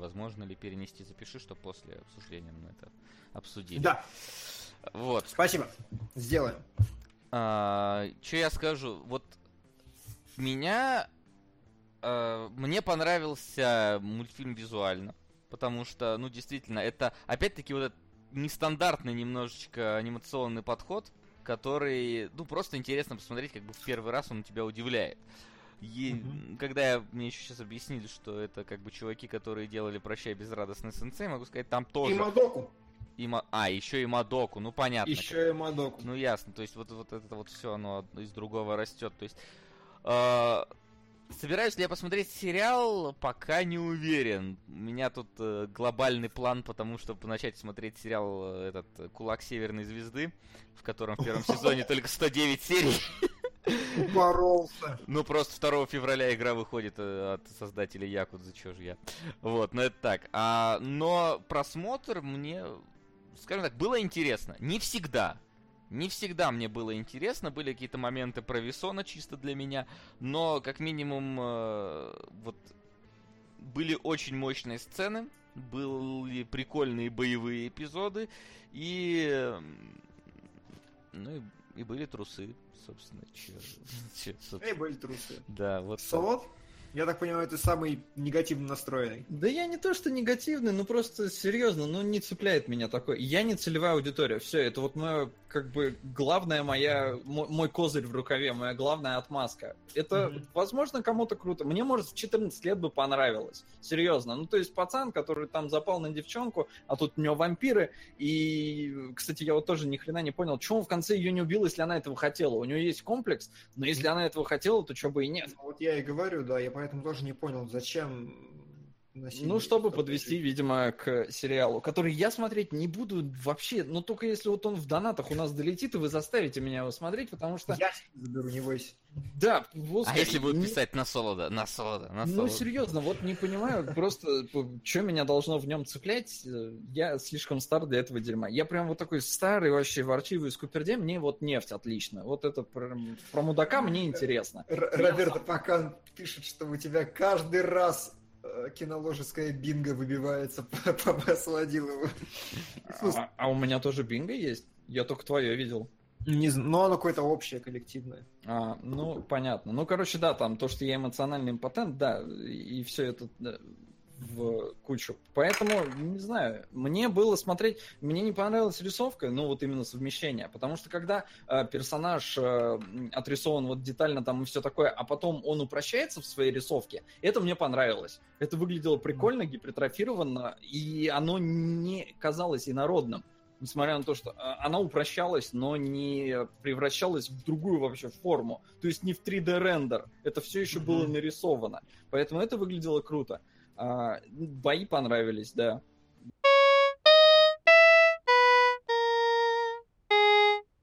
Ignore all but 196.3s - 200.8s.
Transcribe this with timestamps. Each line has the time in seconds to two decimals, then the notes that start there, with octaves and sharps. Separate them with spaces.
196.45 C#5
197.06 D#5
197.67 E5
198.28 B4
198.90 A#4
200.11 G#4